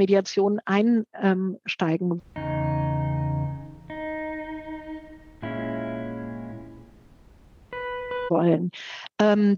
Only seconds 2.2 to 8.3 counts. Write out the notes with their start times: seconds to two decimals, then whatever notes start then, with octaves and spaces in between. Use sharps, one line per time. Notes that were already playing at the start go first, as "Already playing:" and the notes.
2.36 E2 C#3 D#4
3.90 D#4
5.42 A#2 G#3 C#4 E4
7.73 B4
8.11 B4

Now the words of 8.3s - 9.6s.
wollen. Ähm,